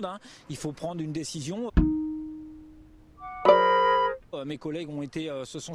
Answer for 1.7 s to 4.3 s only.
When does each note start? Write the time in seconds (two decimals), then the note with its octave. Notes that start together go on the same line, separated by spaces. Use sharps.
1.77 D#4
3.19 F#5 D6
3.45 F#3 G#4 A#4 C5 D5 B5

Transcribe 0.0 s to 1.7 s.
hein, il faut prendre une décision.